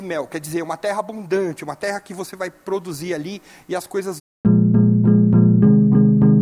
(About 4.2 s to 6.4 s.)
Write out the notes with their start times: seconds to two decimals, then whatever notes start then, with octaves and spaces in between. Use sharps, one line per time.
4.45 A#2 F3 G#3
4.74 A#2 F3 G#3
5.04 A#2 F3 G#3
5.33 A#2 F3 G#3
5.62 C3 D#3 G#3
5.92 C3 D#3 G#3
6.22 C3 D#3 G#3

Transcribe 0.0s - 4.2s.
mel, quer dizer, uma terra abundante, uma terra que você vai produzir ali e as coisas